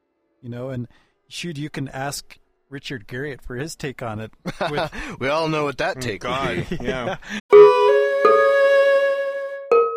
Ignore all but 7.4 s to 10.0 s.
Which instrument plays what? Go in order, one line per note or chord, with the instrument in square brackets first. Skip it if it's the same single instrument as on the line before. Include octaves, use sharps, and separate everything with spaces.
[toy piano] G#4 [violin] B4
[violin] C#5
[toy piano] A4
A#4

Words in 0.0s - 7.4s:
You know, and shoot, you can ask Richard Garriott for his take on it. With we all know what that oh, take would God, be. yeah,